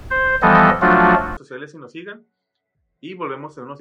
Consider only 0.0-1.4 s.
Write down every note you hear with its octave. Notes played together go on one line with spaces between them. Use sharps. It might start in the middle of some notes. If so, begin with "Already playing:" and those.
C5
E3 F3 G3 B3 A4 D#5
F3 F#3 A3 D4 F4 F#4